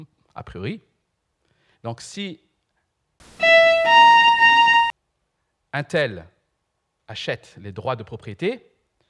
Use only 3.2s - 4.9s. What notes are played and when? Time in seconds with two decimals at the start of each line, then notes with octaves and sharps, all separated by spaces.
3.41 E5
3.87 A#5
4.40 A#5